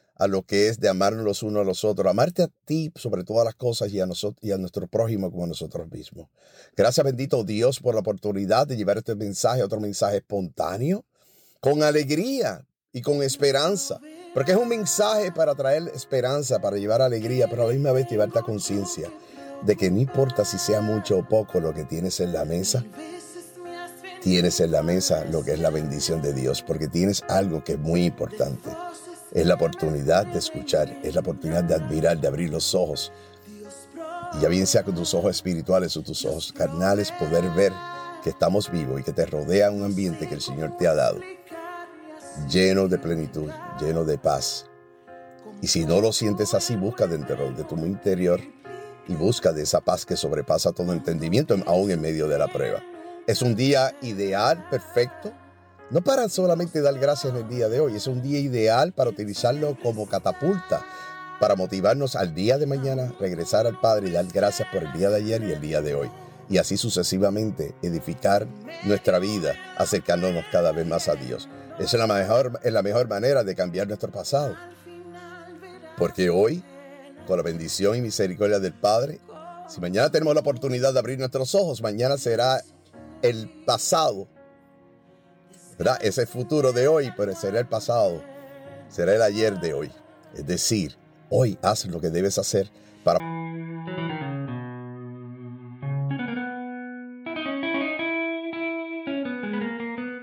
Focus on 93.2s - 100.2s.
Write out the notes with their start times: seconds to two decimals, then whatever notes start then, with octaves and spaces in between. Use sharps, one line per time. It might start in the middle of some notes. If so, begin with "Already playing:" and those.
Already playing: E3
93.87 F#3
93.98 E3
94.10 D#3
94.21 C#3
94.48 B2
95.82 C#3
96.11 C#4
96.19 B3
96.28 A#3
96.36 B3
97.26 E4
97.36 D#4
97.46 C#4
97.63 E4
97.74 C#4
97.81 D#4
97.99 E4
98.53 E4
99.07 C#4
99.25 B3
99.43 G#3
99.53 B3
99.61 A#3
99.80 A#3
99.98 B3